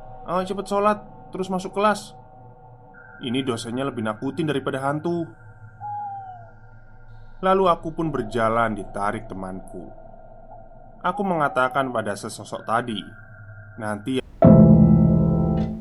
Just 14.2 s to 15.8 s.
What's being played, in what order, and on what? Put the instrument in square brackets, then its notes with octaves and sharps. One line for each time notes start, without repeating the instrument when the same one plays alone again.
[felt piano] F1 C#2 E3 C5 E5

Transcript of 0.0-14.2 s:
Ayo cepet sholat, terus masuk kelas." Ini dosanya lebih nakutin daripada hantu. Lalu aku pun berjalan ditarik temanku. Aku mengatakan pada sesosok tadi, "Nanti